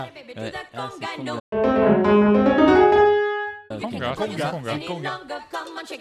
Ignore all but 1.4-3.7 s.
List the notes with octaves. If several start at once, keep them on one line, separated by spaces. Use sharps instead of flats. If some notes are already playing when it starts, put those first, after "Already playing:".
A3
C4
A3
G#3
F#3
G#3
G#3
C4
C#4
D#4
F#4
G#4
G#4